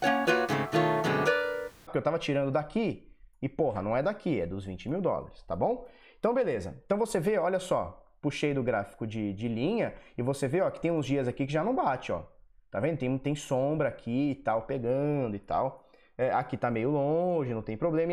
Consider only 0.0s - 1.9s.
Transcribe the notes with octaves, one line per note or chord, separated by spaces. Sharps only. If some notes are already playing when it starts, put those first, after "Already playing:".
A#3 C#4 C#5 F#5
A#3 F4 F#4 B4 C#5
G#2 C#3 A3 C4
B2 D#3 A3 F4 C#5
F#2 B2 D3 G#3 A3 C4
A#4 B4 D5